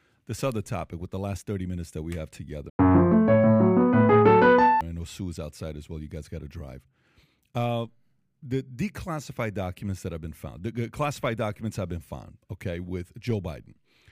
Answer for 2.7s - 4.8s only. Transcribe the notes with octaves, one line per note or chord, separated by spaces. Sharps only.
F#2
F3
A3
A2 C#5
A2
F#3
B3
A2 B4
A2 G#4
F#3 A4
B3 B4
A5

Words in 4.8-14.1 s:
I know Sue is outside as well. You guys got to drive. Uh, the declassified documents that have been found, the classified documents have been found. Okay, with Joe Biden,